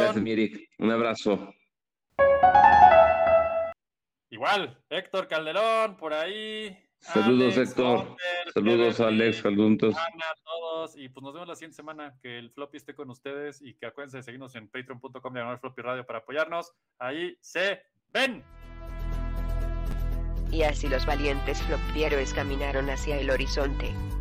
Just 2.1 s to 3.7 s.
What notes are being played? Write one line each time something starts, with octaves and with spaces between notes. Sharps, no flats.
C#5
F#5
G#5
A5
G#5
F#5
E5
E5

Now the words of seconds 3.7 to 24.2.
Igual, Héctor Calderón, por ahí. Saludos, Alex, Héctor. Walter, Saludos, Everly, Alex. Saludos. A todos. Y pues nos vemos la siguiente semana. Que el floppy esté con ustedes y que acuérdense de seguirnos en patreon.com diagonal floppy radio para apoyarnos. Ahí se ven. Y así los valientes flopieros caminaron hacia el horizonte.